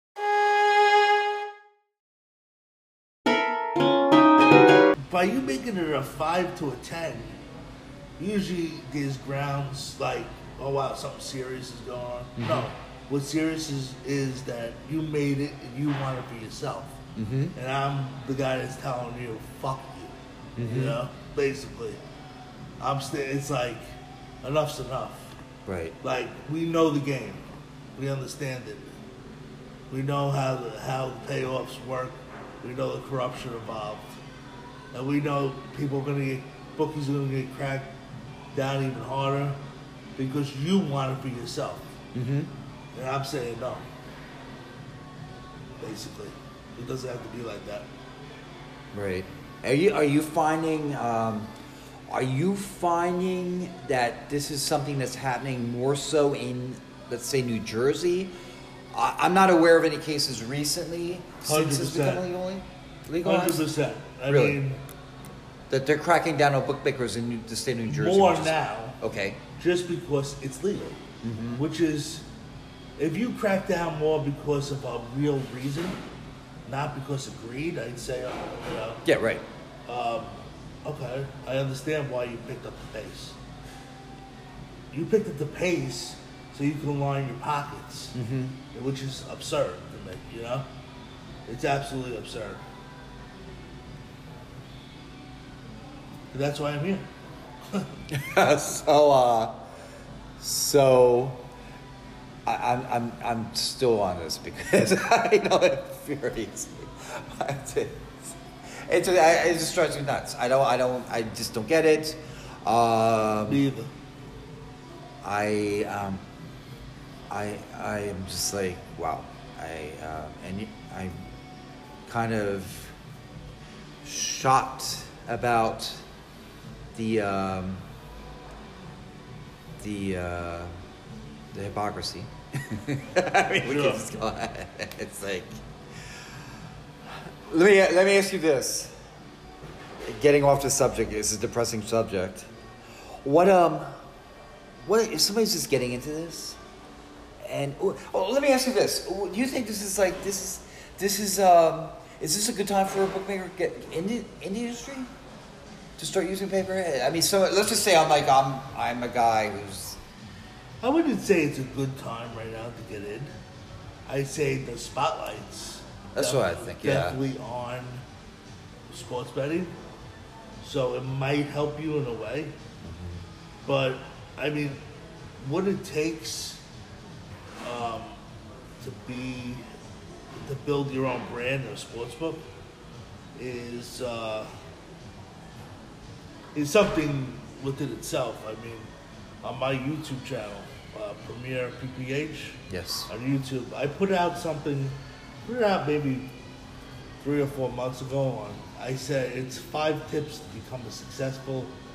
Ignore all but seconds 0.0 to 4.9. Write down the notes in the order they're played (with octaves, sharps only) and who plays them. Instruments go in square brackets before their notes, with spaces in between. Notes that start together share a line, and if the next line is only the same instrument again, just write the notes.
[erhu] G#4
[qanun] A4 A#4 E5 B5
C#4 F4
D#4 E5 G5
G#4 C5 D#5 G#5
G3 F#4 B4 G#5
G4 B4 C#5 F5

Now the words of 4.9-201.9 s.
By you making it a five to a ten, usually there's grounds like, oh wow, something serious is going on. No, mm-hmm. What's serious is is that you made it and you want it for yourself. Mm-hmm. And I'm the guy that's telling you, fuck you. You know, basically, I'm. St- it's like enough's enough. Right. Like we know the game, we understand it. We know how the how the payoffs work. We know the corruption involved, and we know people are gonna get bookies are gonna get cracked down even harder because you want it for yourself. Mm-hmm. And I'm saying no. Basically, it doesn't have to be like that. Right. Are you are you finding um, are you finding that this is something that's happening more so in let's say New Jersey? I, I'm not aware of any cases recently since it's 100%. become legally Hundred percent. I Really? mean, that they're cracking down on bookmakers in New, the state of New Jersey. more now. Okay. just because it's legal, Mm-hmm. which is if you crack down more because of a real reason, not because of greed, I'd say, uh, you know, Yeah. Right. okay, I understand why you picked up the pace. You picked up the pace so you can line your pockets, Mm-hmm. which is absurd to me. You know, it's absolutely absurd. And that's why I'm here. so uh, so I, I'm I'm I'm still on this because I know it infuriates me. It's it's I- it just drives me nuts. I don't I don't I just don't get it. Um, Me either. I um, I I am just like wow. I uh, and I'm kind of shocked about the um, the uh, the hypocrisy. I mean, we Sure. can just go. It's like let me let me ask you this. Getting off the subject is a depressing subject. What um, what if somebody's just getting into this? And oh, let me ask you this: Do you think this is like this is this is um, is this a good time for a bookmaker to get in the, in the industry to start using paper? I mean, so let's just say I'm like I'm I'm a guy who's I wouldn't say it's a good time right now to get in. I'd say the spotlights. That's what I think, yeah. Definitely on sports betting. so it might help you in a way. But I mean, what it takes um, to be to build your own brand in a sports book is uh, is something within itself. I mean, on my YouTube channel, uh, Premier PPH Yes. on YouTube, I put out something, put it out maybe three or four months ago. On I said it's five tips to become a successful